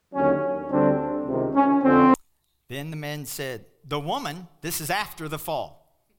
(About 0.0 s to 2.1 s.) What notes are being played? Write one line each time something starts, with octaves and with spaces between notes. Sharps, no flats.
D#2 D3 F#3 C#4
D2 D3 G3 C4 D4
C#2 C3 D#3
C#4
F2 D3 C4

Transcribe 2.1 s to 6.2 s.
Then the men said, The woman, this is after the fall.